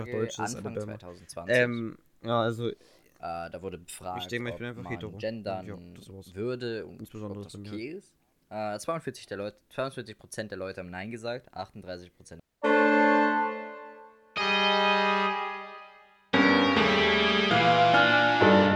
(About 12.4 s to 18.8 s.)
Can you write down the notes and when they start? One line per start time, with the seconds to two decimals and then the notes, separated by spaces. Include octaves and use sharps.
12.63 A3 D4 C5 C#5 A5
14.38 G3 G#4 D#5
16.34 G2 B3 C#4 A#4
16.76 D#2 G3 A3 G#4
17.51 A#2 E3 F5
17.94 D4 G#5 F6
18.41 G2 D#4 A4